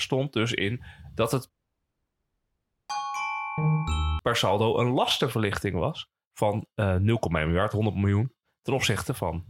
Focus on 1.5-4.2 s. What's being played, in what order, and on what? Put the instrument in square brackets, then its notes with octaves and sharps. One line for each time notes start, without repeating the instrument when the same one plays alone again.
[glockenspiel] G#5 C#6 F#6
A5 C6 D7
[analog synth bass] D#3
[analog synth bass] D#2 [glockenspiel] E6 E7 G7